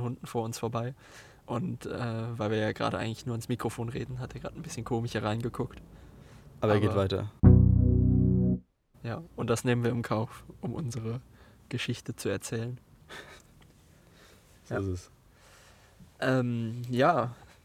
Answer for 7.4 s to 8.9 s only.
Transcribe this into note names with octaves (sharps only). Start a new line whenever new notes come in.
B1 F#2 B2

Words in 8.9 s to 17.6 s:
Ja, und das nehmen wir im Kauf, um unsere Geschichte zu erzählen. So Ja. ist es. Ähm, ja,